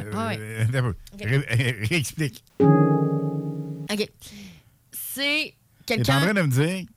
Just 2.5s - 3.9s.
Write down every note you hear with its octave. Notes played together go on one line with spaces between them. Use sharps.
D3 D#3 F3 C#4 G#4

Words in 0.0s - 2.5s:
Ouais, Euh, Réexplique.